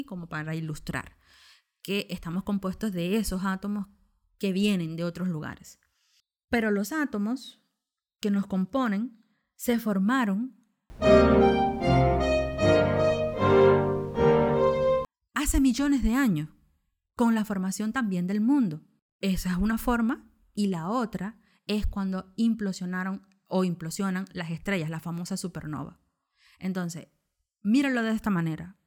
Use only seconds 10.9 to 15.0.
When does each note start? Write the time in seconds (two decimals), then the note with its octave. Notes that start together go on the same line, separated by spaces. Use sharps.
11.02 D2 C3 G3 A#3 D#5
11.42 G5
11.80 C2 C3 F3 F5
12.20 D#5
12.58 G2 D3 F3 A#3 D#5
12.98 D#5
13.37 G2 D3 G3 A#3 C5
14.15 D#2 D3 G3 A#3 A#4
14.54 C5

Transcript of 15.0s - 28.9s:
hace millones de años, con la formación también del mundo. Esa es una forma y la otra es cuando implosionaron o implosionan las estrellas, la famosa supernova. Entonces, míralo de esta manera.